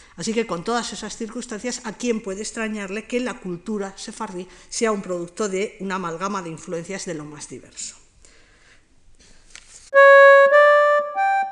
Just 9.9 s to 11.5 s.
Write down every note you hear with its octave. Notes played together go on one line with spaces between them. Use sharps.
C#5
D5
G5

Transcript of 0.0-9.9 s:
Así que con todas esas circunstancias, ¿a quién puede extrañarle que la cultura sefardí sea un producto de una amalgama de influencias de lo más diverso?